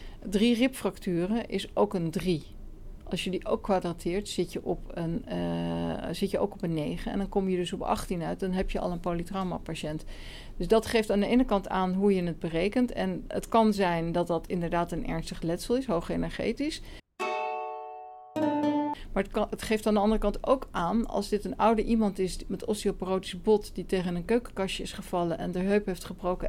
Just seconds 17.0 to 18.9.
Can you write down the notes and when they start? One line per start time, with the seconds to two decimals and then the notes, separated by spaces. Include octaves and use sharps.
17.20 F#4 A4 D#5
18.36 D#4
18.42 D4
18.63 D4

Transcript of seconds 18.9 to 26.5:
Maar het, kan, het geeft aan de andere kant ook aan, als dit een oude iemand is met osteoporotisch bot... die tegen een keukenkastje is gevallen en de heup heeft gebroken...